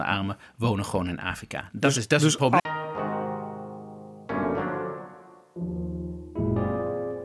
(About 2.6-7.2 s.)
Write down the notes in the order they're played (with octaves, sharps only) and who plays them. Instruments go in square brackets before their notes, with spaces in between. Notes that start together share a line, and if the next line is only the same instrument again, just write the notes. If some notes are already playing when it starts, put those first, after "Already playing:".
[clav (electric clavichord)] D#3 A#4 D#5 A#5
G#2 C3 D#3 F#4
G1 F#2 A#2 A3 A#3 C#4
D3 F3 F#3 D4
[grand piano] D#2 F3
[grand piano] F#1 A#2 G#3 [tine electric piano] E4
[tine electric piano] C4 G#4 D5 [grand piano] F4